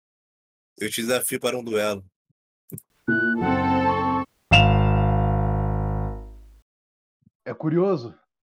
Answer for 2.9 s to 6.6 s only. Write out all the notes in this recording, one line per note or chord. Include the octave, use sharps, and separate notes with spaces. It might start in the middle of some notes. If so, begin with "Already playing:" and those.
A#2 E4 F#6
F#1 C4 A4 F#5
C#6
G#1 F5 E7 F7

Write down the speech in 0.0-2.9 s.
Eu te desafio para um duelo.